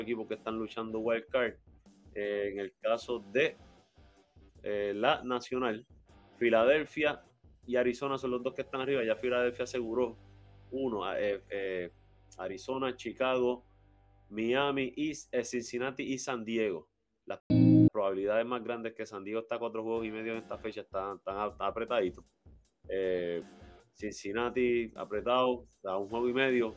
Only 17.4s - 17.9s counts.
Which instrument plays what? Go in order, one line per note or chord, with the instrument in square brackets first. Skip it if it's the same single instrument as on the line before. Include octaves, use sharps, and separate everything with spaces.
[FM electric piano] A#2 F3 C4 D#4